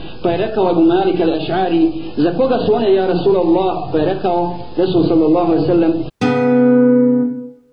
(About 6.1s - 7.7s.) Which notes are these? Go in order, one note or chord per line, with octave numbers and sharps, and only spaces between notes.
C#3 B3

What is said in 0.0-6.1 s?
Pa je rekao Abu Malik al-Ash'ari za koga su one ja Rasulallah? Pa je rekao Resul sallallahu alaihi sallam